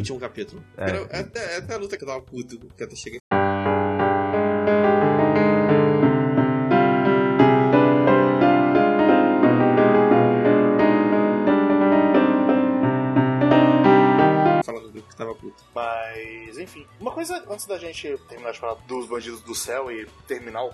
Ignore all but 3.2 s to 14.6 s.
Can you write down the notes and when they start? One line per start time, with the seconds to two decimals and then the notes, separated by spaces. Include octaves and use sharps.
3.31 G2 G4
3.65 G2 G#4
3.99 G2 G4
4.33 G#3
4.67 G#3
4.84 G4
5.01 D3 G#4
5.19 D#4
5.35 G#3
5.69 D3
6.03 C3
6.37 C3
6.71 G3 F4
7.05 G3
7.39 C3 G#4
7.73 D4 B4
8.07 G3 C5
8.41 D4 F4
8.75 G#3 F4
8.99 D#4
9.08 C4 F4
9.43 B2 D#4
9.60 G4
9.77 G#3 G4
9.94 G#4
10.11 B2 F4
10.45 G#3 D4
10.79 G#3 D#4
11.12 G#3
11.47 G3 D4
11.70 D4
11.81 G3
11.92 D#4
12.14 C4 D4
12.49 C4
12.83 C3
13.16 C3
13.41 D4
13.51 C4 D#4
13.84 G3 G4
14.18 D#3 G4
14.45 F4